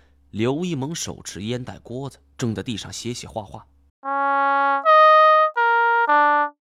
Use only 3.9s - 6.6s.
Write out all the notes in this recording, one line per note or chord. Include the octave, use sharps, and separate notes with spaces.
C#4
D#5
A#4
D4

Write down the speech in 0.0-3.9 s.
刘一萌手持烟袋锅子，正在地上写写画画。